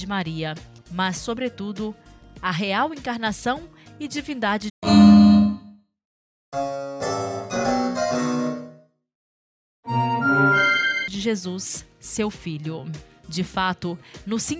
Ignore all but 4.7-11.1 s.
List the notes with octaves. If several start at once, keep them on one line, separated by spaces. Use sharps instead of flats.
F2 G#2 D4
C#3
A1 G2 A4 E5
C2 A#2 F#3 B4 D#6
B2 F#3 G4 A4
C5 D#5 F5 B5
B2 D3 D#3 D#4
B2 A#3 A#5
C#3 G3 F6
G6 C7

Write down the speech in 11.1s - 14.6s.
de Jesus, seu filho. De fato, no sim